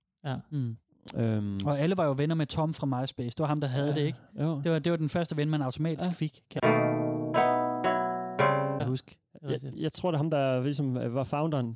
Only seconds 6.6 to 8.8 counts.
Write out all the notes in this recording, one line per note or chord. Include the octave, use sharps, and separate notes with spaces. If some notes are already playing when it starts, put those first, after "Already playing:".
B2 D#3 A3 A#3
B3 D#4 E4
F#3 E4
C#3 G3 C4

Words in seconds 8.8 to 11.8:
jeg huske. Det Jeg, jeg tror, det er ham, der ligesom øh, var founderen.